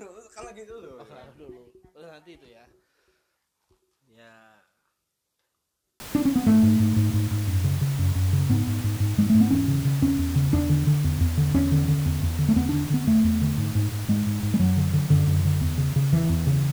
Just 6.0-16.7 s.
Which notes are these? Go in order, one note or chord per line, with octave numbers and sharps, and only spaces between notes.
D4
C#4
B3
G#2 A3
G#2
G#2
G#2
G#2
G#2
F#2
C#3
C#3
F#2
F#2
C#3
G#2 B3
G#2
G#2
G#2
G#2 G#3
G#2 A3
B3
E2 C#4
C#3
C#3
E2 C#4
E2
C#3
E2 D4
D3
D3
E2
E2
D3
E2 C#4
D3
D3
E2
E2
D3
A3
E2 B3
D3 D4
D3 B3
E2 A3
E2
D3
G#2
G#2
G#2
G#2 G#3
G#2
G#2
G#3
F#2 F#3
D3
D3
F#2 D3
F#2
D3
E2
C#3
C#3
E2 E3
E2
C#3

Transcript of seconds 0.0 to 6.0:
kan lagi dulu. Taruh dulu. Terus nanti itu ya. Ya.